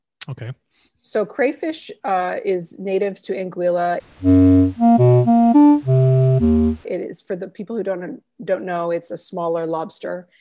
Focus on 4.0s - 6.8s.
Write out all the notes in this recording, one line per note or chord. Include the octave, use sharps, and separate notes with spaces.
F#2
A#3
B2
A#3
D4
C3
D#2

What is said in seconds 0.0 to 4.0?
Okay. So crayfish uh, is native to Anguilla.